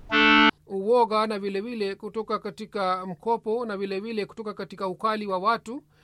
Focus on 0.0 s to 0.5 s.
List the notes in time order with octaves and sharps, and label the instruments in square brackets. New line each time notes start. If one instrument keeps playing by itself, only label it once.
[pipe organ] A3 D4 A4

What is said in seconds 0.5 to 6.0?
uoga na vilevile vile kutoka katika mkopo na vilevile vile kutoka katika ukali wa watu.